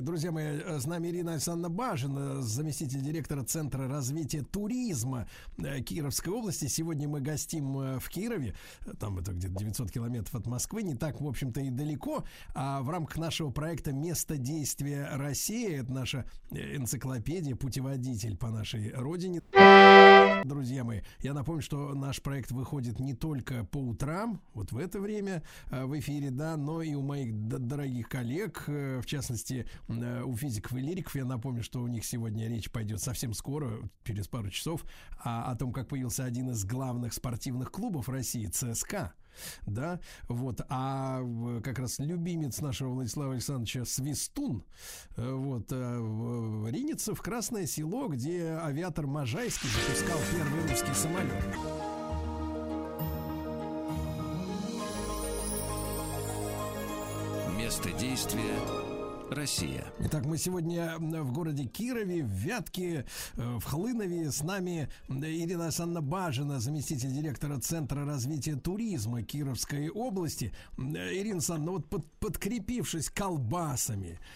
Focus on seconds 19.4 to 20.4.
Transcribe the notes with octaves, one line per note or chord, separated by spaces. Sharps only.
G3 G4 B4 E5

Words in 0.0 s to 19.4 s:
Друзья мои, э, с нами Ирина Александровна Бажина, заместитель директора Центра развития туризма э, Кировской области. Сегодня мы гостим э, в Кирове. Там это где-то 900 километров от Москвы. Не так, в общем-то, и далеко. А в рамках нашего проекта «Место действия России» это наша энциклопедия, путеводитель по нашей родине,